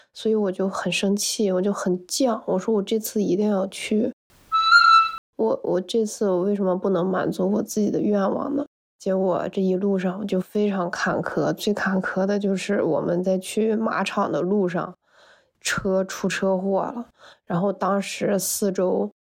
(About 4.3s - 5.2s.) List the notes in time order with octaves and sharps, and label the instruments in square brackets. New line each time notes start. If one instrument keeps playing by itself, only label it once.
[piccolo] E6
F6
E6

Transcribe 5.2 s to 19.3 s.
我我这次我为什么不能满足我自己的愿望呢？结果这一路上就非常坎坷，最坎坷的就是我们在去马场的路上，车出车祸了。然后当时四周